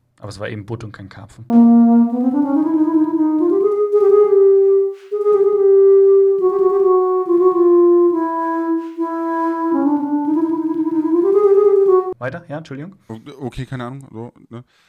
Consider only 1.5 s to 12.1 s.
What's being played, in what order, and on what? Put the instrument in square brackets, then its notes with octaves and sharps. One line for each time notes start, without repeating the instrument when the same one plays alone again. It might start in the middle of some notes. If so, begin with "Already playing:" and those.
Already playing: [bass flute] A#3
B3
C4
D4
C#4
D#4
E4
D#4
E4
D#4
E4
D#4
F4
G4
G#4
G#4
G#4
G4
G#4
G4
G#4
G#4
G4
G#4
G4
F#4
G4
F#4
G4
F#4
F4
F#4
F4
E4
E4
C#4
D4
C#4
D4
D#4
E4
D#4
E4
D#4
E4
D#4
E4
D#4
E4
F4
G4
G#4
G4
G#4
G4
G4
F#4